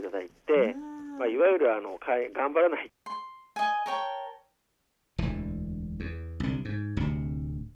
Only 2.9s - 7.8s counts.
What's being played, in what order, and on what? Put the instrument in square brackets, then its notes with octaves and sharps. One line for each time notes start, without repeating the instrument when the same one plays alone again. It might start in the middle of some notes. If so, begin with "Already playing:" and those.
[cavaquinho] C6
D#5 G#5
A#4 C#5 G5 A5
[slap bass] E1 D2 E3
E2
C2 D3
G#2
D1 D2 C3